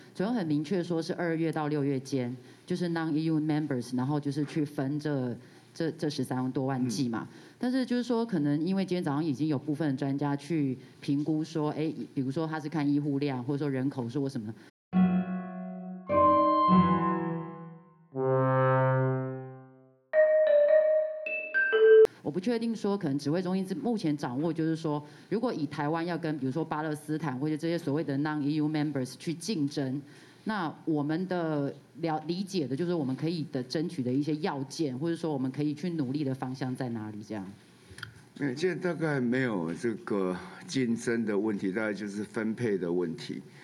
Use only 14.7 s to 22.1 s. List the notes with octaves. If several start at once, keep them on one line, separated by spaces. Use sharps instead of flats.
F#3 F4 E5
D#4 D5 C6
E3 F#3
C3
D#5
D5
D#5
E7
G6
A4